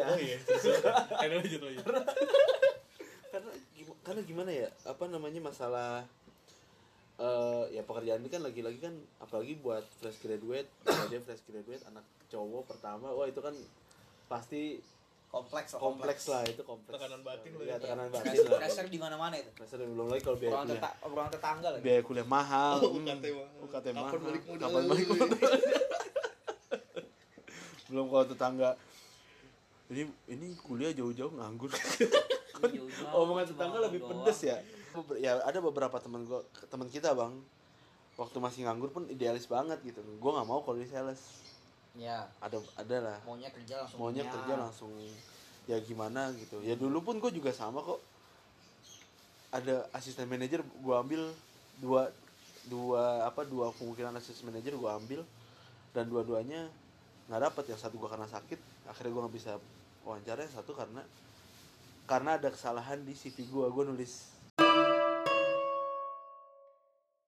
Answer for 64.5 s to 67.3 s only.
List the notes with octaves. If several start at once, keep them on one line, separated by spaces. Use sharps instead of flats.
E4 D5
C#5